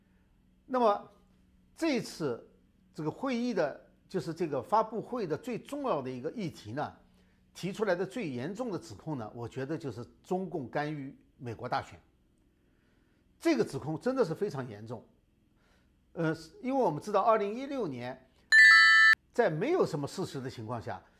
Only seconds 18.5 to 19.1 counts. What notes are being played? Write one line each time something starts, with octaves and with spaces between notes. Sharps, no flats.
A6
B6
G#6
E6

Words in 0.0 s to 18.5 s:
那么这次这个会议的，就是这个发布会的最重要的一个议题呢，提出来的最严重的指控呢，我觉得就是中共干预美国大选。这个指控真的是非常严重。呃，因为我们知道，二零一六年